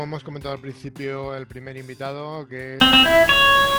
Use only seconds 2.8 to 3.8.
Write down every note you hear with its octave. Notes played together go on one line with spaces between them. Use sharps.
C4
C4
E4
C#5